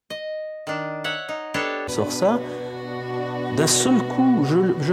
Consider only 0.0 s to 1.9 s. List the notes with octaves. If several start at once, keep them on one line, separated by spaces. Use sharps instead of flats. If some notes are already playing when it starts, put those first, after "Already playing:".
D#5
D#3 D4
C#5 E5 F#5
D#4
B3 D4 G4 A4 C#5